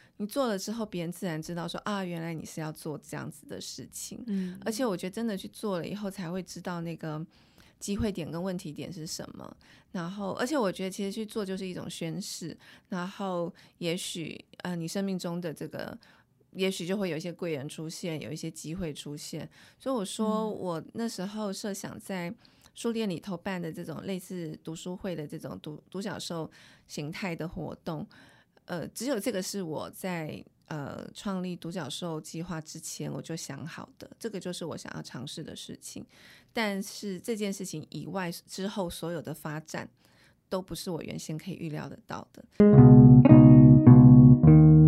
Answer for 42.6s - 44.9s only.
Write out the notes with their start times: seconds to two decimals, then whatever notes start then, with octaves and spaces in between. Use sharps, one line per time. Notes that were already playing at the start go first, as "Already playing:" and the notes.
Already playing: G#3
42.73 C#2 B2
43.25 C#4
43.29 C#2 B2 D#4
43.87 C#2 B2
44.43 D#2 D#3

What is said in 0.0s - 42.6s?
你做了之后，别人自然知道说啊，原来你是要做这样子的事情。嗯，而且我觉得真的去做了以后，才会知道那个。机会点跟问题点是什么？然后，而且我觉得其实去做就是一种宣誓。然后，也许呃，你生命中的这个，也许就会有一些贵人出现，有一些机会出现。所以我说，我那时候设想在书店里头办的这种类似读书会的这种独独角兽形态的活动，呃，只有这个是我在。呃，创立独角兽计划之前，我就想好的，这个就是我想要尝试的事情。但是这件事情以外之后所有的发展，都不是我原先可以预料得到的。